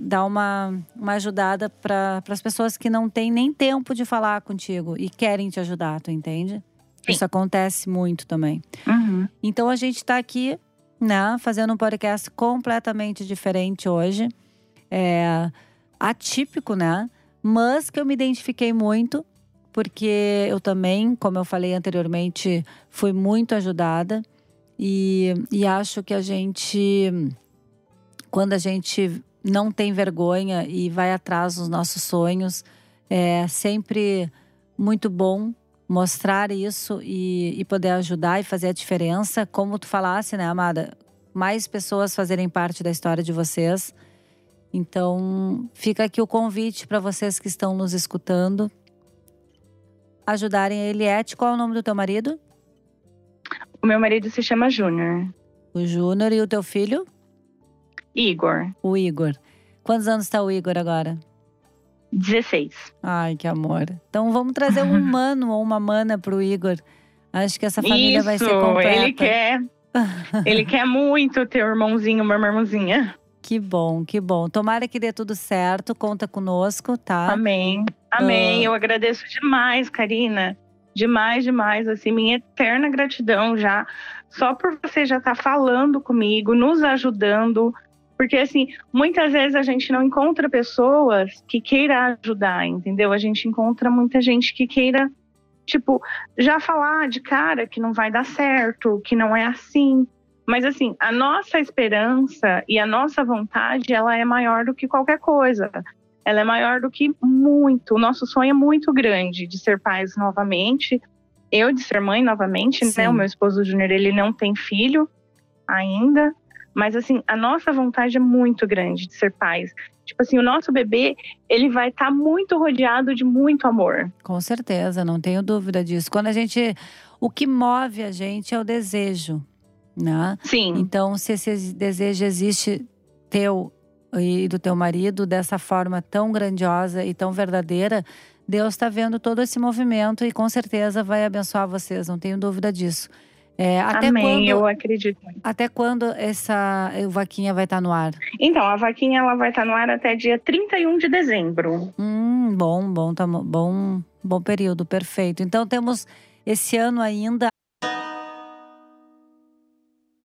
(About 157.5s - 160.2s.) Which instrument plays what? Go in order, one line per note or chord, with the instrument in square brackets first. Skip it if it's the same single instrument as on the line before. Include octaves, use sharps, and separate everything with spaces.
[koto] B3 D#4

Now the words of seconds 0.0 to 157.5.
dá uma, uma ajudada para as pessoas que não têm nem tempo de falar contigo e querem te ajudar, tu entende? Sim. Isso acontece muito também. Uhum. Então a gente está aqui né? Fazendo um podcast completamente diferente hoje. É, atípico, né? Mas que eu me identifiquei muito, porque eu também, como eu falei anteriormente, fui muito ajudada. E, e acho que a gente, quando a gente não tem vergonha e vai atrás dos nossos sonhos, é sempre muito bom mostrar isso e, e poder ajudar e fazer a diferença. Como tu falasse, né, amada? Mais pessoas fazerem parte da história de vocês. Então, fica aqui o convite para vocês que estão nos escutando ajudarem a Eliette. Qual é o nome do teu marido? O meu marido se chama Júnior. O Júnior e o teu filho? Igor. O Igor. Quantos anos está o Igor agora? 16. Ai, que amor. Então vamos trazer um mano ou uma mana pro Igor. Acho que essa família Isso, vai ser completa. Ele quer. ele quer muito ter um irmãozinho, uma irmãzinha. Que bom, que bom. Tomara que dê tudo certo. Conta conosco, tá? Amém. Amém. Uh... Eu agradeço demais, Karina. Demais, demais. Assim, minha eterna gratidão já. Só por você já estar tá falando comigo, nos ajudando, porque, assim, muitas vezes a gente não encontra pessoas que queira ajudar, entendeu? A gente encontra muita gente que queira, tipo, já falar de cara que não vai dar certo, que não é assim. Mas, assim, a nossa esperança e a nossa vontade, ela é maior do que qualquer coisa. Ela é maior do que muito. O nosso sonho é muito grande de ser pais novamente. Eu de ser mãe novamente, Sim. né? O meu esposo Júnior, ele não tem filho ainda. Mas assim, a nossa vontade é muito grande de ser pais. Tipo assim, o nosso bebê, ele vai estar tá muito rodeado de muito amor. Com certeza, não tenho dúvida disso. Quando a gente. O que move a gente é o desejo, né? Sim. Então, se esse desejo existe teu e do teu marido dessa forma tão grandiosa e tão verdadeira, Deus está vendo todo esse movimento e com certeza vai abençoar vocês, não tenho dúvida disso. É, até Amém, quando, eu acredito muito. Até quando essa vaquinha vai estar tá no ar? Então, a vaquinha ela vai estar tá no ar até dia 31 de dezembro. Hum, bom, bom, tá, bom, bom período, perfeito. Então temos esse ano ainda